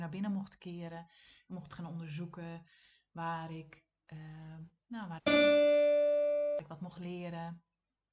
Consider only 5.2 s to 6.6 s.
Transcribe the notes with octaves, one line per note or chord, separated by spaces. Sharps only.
D4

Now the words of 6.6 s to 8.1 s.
ik wat mocht leren.